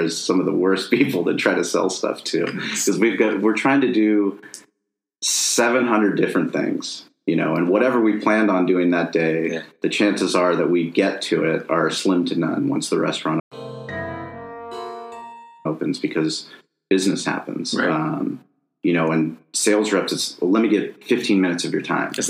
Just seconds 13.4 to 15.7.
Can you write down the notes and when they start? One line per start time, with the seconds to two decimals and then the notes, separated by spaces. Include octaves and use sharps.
13.52 C3 D#3 A3
13.88 F#1 C#3 B3 E4 A#6
14.31 A#3
14.72 F4 F#4 A4 B5
15.12 A5 A#5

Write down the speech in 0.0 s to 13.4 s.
as some of the worst people to try to sell stuff to. Because we've got we're trying to do 700 different things you know and whatever we planned on doing that day Yeah. the chances are that we get to it are slim to none once the restaurant